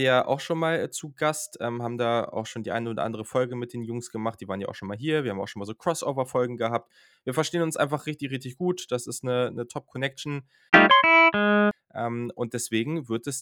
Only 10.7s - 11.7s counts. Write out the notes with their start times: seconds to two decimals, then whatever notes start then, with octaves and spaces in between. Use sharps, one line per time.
10.74 G3 A3 D#4 F4 G4
10.90 C#5 C6
11.04 E4
11.34 G#3